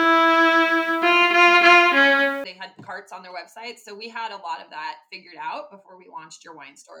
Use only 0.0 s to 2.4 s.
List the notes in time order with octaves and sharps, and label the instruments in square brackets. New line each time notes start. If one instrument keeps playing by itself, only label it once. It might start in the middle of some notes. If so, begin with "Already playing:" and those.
Already playing: [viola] E4
F4
F4
F4
C#4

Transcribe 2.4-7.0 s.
they had carts on their website. So we had a lot of that figured out before we launched your wine store,